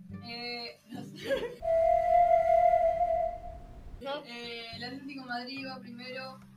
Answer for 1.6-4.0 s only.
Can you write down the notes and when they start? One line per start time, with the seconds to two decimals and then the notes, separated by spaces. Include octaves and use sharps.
1.62 E5 F5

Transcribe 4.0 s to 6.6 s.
¿no? Eh, el Atlético de Madrid va primero